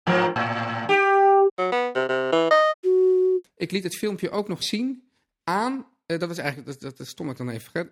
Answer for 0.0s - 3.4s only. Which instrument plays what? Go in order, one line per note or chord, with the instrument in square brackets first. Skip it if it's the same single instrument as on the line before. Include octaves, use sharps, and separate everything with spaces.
[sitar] G#2 F3 A#4
A2
G4
[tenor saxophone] F#3
B3
C3
C3
E3
D#5
[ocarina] F#4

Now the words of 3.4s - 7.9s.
Ik liet het filmpje ook nog zien aan, dat is eigenlijk, dat, dat, dat stond ik dan even vergeten.